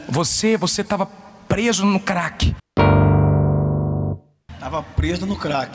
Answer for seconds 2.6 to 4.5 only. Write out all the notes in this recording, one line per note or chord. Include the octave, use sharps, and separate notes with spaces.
G1 D2 A#4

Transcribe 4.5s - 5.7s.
Estava preso no crack.